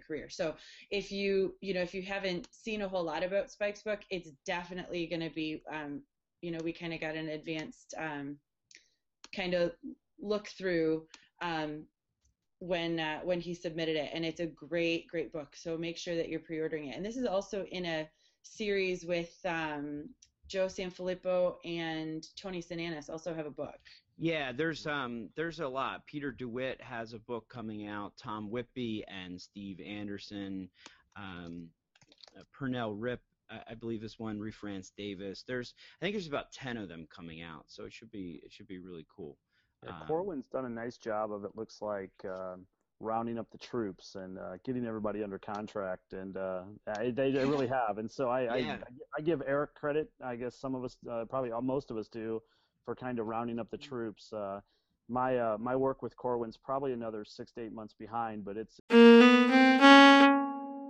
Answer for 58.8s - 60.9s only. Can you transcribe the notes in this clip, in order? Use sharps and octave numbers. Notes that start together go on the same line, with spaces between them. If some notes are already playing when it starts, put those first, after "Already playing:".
A#3
B3
C4
C#4